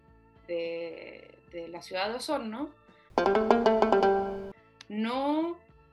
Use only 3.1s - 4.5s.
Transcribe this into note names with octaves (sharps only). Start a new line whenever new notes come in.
F3
G3
A3
A#3
A3
A3
G3
G3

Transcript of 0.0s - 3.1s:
de, la ciudad de Osorno